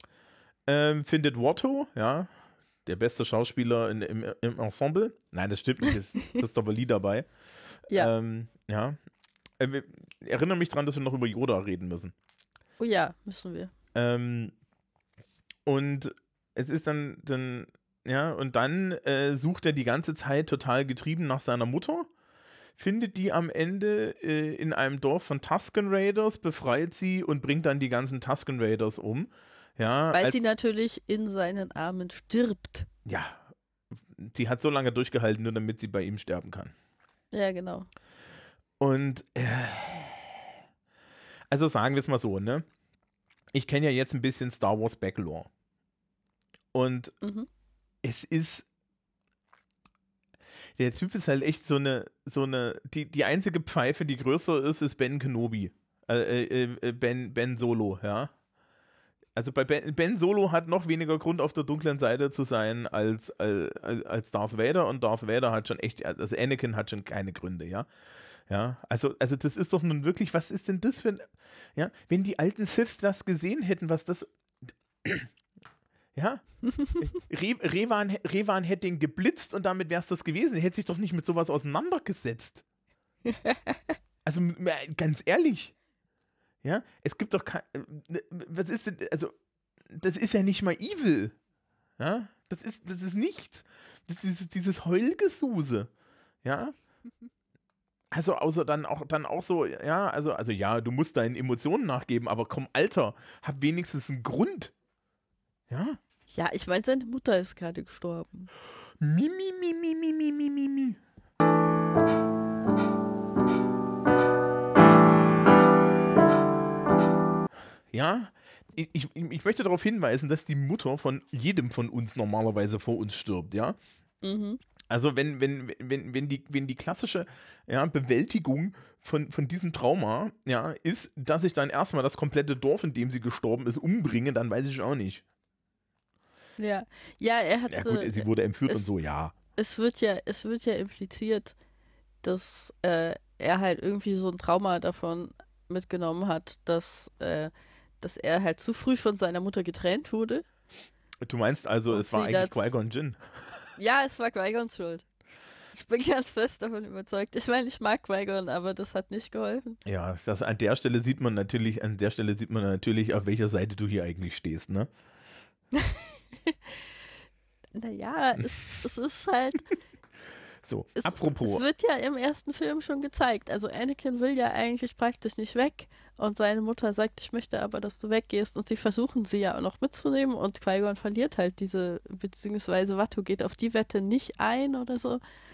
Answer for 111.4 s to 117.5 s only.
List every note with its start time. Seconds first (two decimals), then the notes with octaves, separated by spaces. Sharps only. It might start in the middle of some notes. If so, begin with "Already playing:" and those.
Already playing: E3 A3 D4
111.95 A2 A3 E4
112.65 A2 G3 D4
113.36 B2 G3 D4
114.05 B2 B3 D4
114.75 A2 E3 G3 D4
115.46 E3 G3 B3 D4
116.16 D3 G3 E4
116.86 E3 G3 B3 D4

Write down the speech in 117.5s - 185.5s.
Ja, ich, ich, ich möchte darauf hinweisen, dass die Mutter von jedem von uns normalerweise vor uns stirbt, ja? Mhm. Also wenn, wenn, wenn, wenn, die, wenn die klassische ja, Bewältigung von, von diesem Trauma ja, ist, dass ich dann erstmal das komplette Dorf, in dem sie gestorben ist, umbringe, dann weiß ich auch nicht. Ja, ja, er hat. Ja gut, äh, sie wurde entführt und so, ja es wird ja, es wird ja impliziert, dass äh, er halt irgendwie so ein Trauma davon mitgenommen hat, dass, äh, dass er halt zu früh von seiner Mutter getrennt wurde. Du meinst also, es war eigentlich Qui-Gon Jinn. Ja, es war Qui-Gons Schuld. Ich bin ganz fest davon überzeugt. Ich meine, ich mag Qui-Gon, aber das hat nicht geholfen. Ja, das, an der Stelle sieht man natürlich, an der Stelle sieht man natürlich, auf welcher Seite du hier eigentlich stehst, ne? Naja, es, es ist halt, So, es, apropos, es wird ja im ersten Film schon gezeigt. Also Anakin will ja eigentlich praktisch nicht weg und seine Mutter sagt, ich möchte aber, dass du weggehst und sie versuchen sie ja auch noch mitzunehmen und Qui-Gon verliert halt diese, beziehungsweise Watto geht auf die Wette nicht ein oder so.